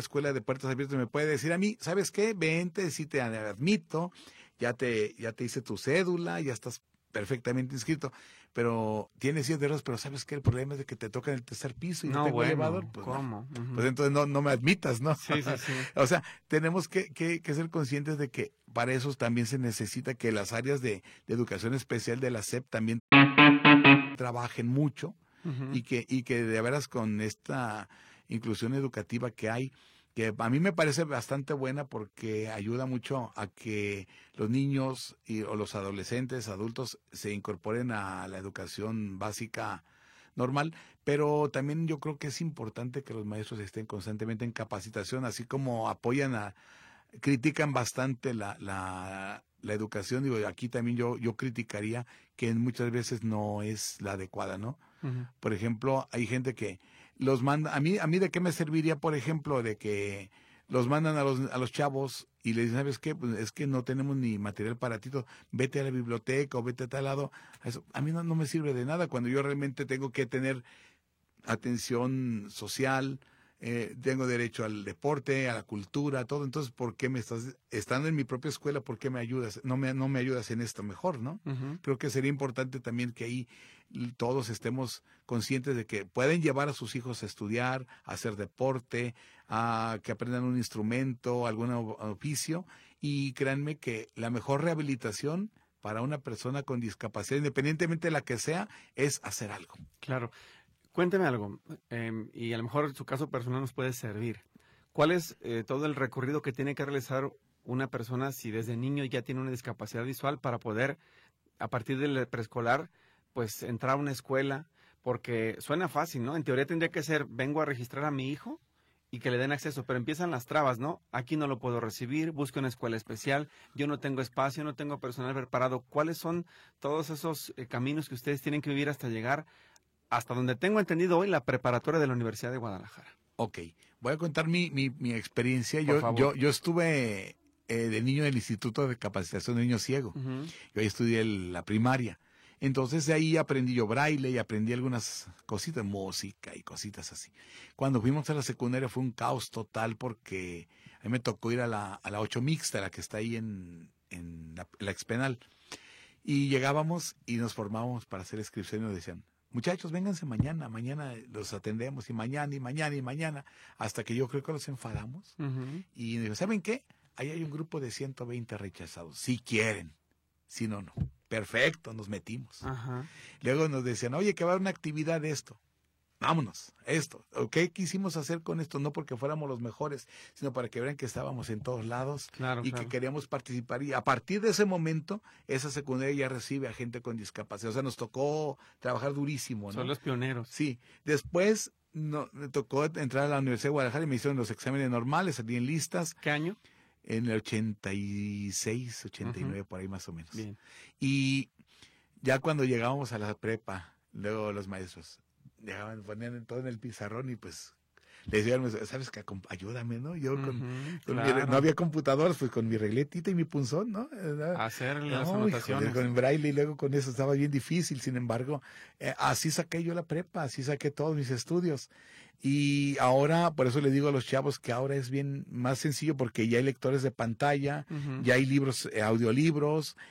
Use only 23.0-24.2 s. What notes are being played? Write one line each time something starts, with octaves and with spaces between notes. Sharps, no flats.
C#3
D3
D3
C#3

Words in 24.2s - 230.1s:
trabajen mucho y, que, y que de veras con esta inclusión educativa que hay, que a mí me parece bastante buena porque ayuda mucho a que los niños y, o los adolescentes, adultos, se incorporen a la educación básica normal, pero también yo creo que es importante que los maestros estén constantemente en capacitación, así como apoyan a, critican bastante la, la, la educación, digo, aquí también yo, yo criticaría que muchas veces no es la adecuada, ¿no? Por ejemplo, hay gente que los manda, a mí, a mí de qué me serviría, por ejemplo, de que los mandan a los, a los chavos y les dicen, ¿sabes qué? Pues es que no tenemos ni material para ti, vete a la biblioteca o vete a tal lado. Eso, a mí no, no me sirve de nada cuando yo realmente tengo que tener atención social, eh, tengo derecho al deporte, a la cultura, a todo. Entonces, ¿por qué me estás, estando en mi propia escuela, por qué me ayudas? No me, no me ayudas en esto mejor, ¿no? Creo que sería importante también que ahí todos estemos conscientes de que pueden llevar a sus hijos a estudiar, a hacer deporte, a que aprendan un instrumento, algún oficio. Y créanme que la mejor rehabilitación para una persona con discapacidad, independientemente de la que sea, es hacer algo. Claro. Cuénteme algo, em, y a lo mejor su caso personal nos puede servir. ¿Cuál es eh, todo el recorrido que tiene que realizar una persona si desde niño ya tiene una discapacidad visual para poder, a partir del preescolar, pues entrar a una escuela? Porque suena fácil, ¿no? En teoría tendría que ser, vengo a registrar a mi hijo y que le den acceso, pero empiezan las trabas, ¿no? Aquí no lo puedo recibir, busco una escuela especial, yo no tengo espacio, no tengo personal preparado. ¿Cuáles son todos esos eh, caminos que ustedes tienen que vivir hasta llegar hasta donde tengo entendido hoy, la preparatoria de la Universidad de Guadalajara. Ok, voy a contar mi, mi, mi experiencia. Yo, yo, yo estuve eh, de niño en el Instituto de Capacitación de Niños Ciego. Yo ahí estudié la primaria. Entonces de ahí aprendí yo braille y aprendí algunas cositas, música y cositas así. Cuando fuimos a la secundaria fue un caos total porque a mí me tocó ir a la, a la 8 mixta, la que está ahí en, en la, la expenal. Y llegábamos y nos formábamos para hacer inscripción y nos decían, muchachos, vénganse mañana, mañana los atendemos y mañana y mañana y mañana, hasta que yo creo que los enfadamos. Y digo, ¿saben qué? Ahí hay un grupo de 120 rechazados, si quieren, si no, no. Perfecto, nos metimos. Luego nos decían, oye, que va a haber una actividad de esto vámonos, esto, ¿qué quisimos hacer con esto? No porque fuéramos los mejores, sino para que vean que estábamos en todos lados y que queríamos participar. Y a partir de ese momento, esa secundaria ya recibe a gente con discapacidad. O sea, nos tocó trabajar durísimo. ¿no? Son los pioneros. Sí. Después no, me tocó entrar a la Universidad de Guadalajara y me hicieron los exámenes normales, salí en listas. ¿Qué año? En el 86, 89, por ahí más o menos. Bien. Y ya cuando llegábamos a la prepa, luego los maestros, dejaban, ponían todo en el pizarrón y pues le decían, ¿sabes qué? Ayúdame, ¿no? Yo con, no había computadoras, pues con mi regletita y mi punzón, ¿no? Hacer las anotaciones. con braille y luego con eso estaba bien difícil, sin embargo, eh, así saqué yo la prepa, así saqué todos mis estudios. Y ahora, por eso le digo a los chavos que ahora es bien más sencillo porque ya hay lectores de pantalla, ya hay libros, eh, audiolibros,